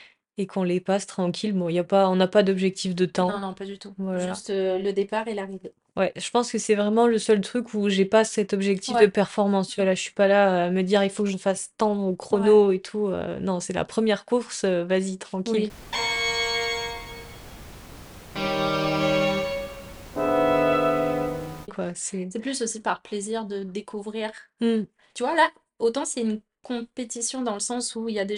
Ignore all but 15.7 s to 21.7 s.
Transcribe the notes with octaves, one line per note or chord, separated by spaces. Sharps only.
A#3 C#6
D#3 G3 C#5
C#5
D#3 B3 D4 G#4 C5 E5